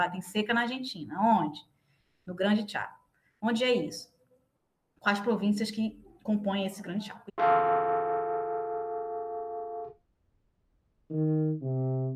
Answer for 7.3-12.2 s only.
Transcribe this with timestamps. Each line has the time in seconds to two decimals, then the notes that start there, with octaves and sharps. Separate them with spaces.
7.38 F4 G#4 A4 F5
11.10 D#3
11.61 C3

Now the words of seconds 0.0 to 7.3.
Ah, tem seca na Argentina. Onde? No Grande Chaco. Onde é isso? Quais províncias que compõem esse Grande Chaco?